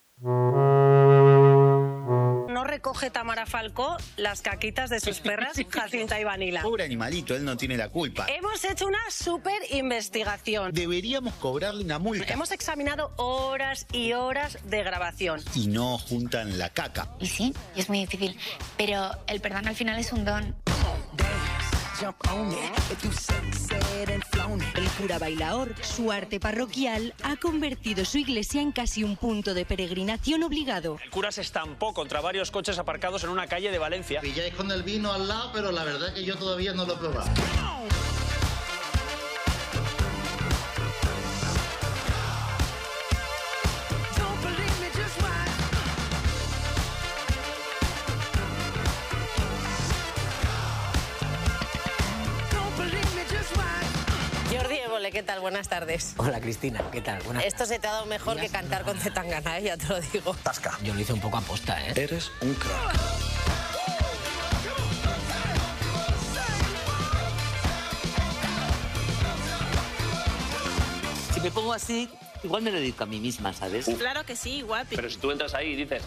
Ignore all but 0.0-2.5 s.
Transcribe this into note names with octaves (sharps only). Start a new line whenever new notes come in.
B2
C#3
B2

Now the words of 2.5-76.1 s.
no recoge Tamara Falcó las caquitas de sus perras Jacinta y Vanila? Pobre animalito, él no tiene la culpa. Hemos hecho una súper investigación. Deberíamos cobrarle una multa. Hemos examinado horas y horas de grabación. Y no juntan la caca. Y sí, y es muy difícil. Pero el perdón al final es un don. El cura bailaor, su arte parroquial, ha convertido su iglesia en casi un punto de peregrinación obligado. El cura se estampó contra varios coches aparcados en una calle de Valencia. Pilláis con el vino al lado, pero la verdad que yo todavía no lo he probado. ¿Qué tal? Buenas tardes. Hola Cristina, ¿qué tal? Buenas Esto se te ha dado mejor que cantar con Zetangana, ¿eh? ya te lo digo. Tasca. Yo lo hice un poco aposta, ¿eh? Eres un crack. Si me pongo así, igual me lo dedico a mí misma, ¿sabes? Claro que sí, guapi. Pero si tú entras ahí y dices,